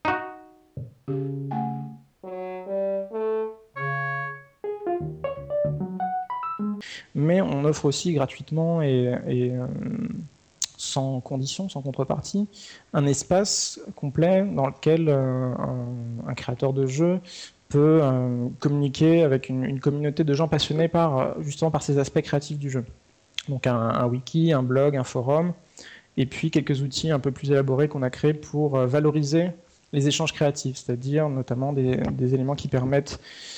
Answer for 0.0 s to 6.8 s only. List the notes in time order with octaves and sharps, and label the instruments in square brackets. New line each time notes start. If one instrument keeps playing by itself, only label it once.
[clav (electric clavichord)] D#4 F#4
[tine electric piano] C#3 [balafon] G4
[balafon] A3 G5 G#5
[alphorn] F#3
G3
A3
[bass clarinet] C#3 [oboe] C#5
[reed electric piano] G#4
F4
D#2
C#5
C#2
D5
D2
F#3
F#5
B5
E6
G#3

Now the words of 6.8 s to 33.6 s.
Mais on offre aussi gratuitement et, euh, sans condition, sans contrepartie, un espace complet dans lequel euh, un, créateur de jeu peut communiquer avec une, communauté de gens passionnés par justement par ces aspects créatifs du jeu. Donc un wiki, un blog, un forum, et puis quelques outils un peu plus élaborés qu'on a créés pour euh, valoriser les échanges créatifs, c'est-à-dire notamment des, des éléments qui permettent